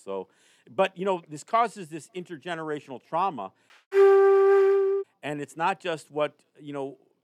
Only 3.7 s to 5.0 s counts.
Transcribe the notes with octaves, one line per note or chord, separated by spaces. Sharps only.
G4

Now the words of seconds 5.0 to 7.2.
and it's not just what you know.